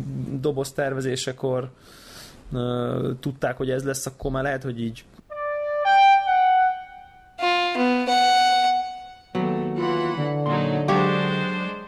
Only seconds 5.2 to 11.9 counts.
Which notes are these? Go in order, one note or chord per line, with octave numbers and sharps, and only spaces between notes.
D5
G5
F#5
F4
B3
F#5
D#2 F#3 A3 B3
E3 F4 F#5 B5
D3
A#2 F#3 D#4 C6
F#3 G#3 D4 G4 C5 C#5 F5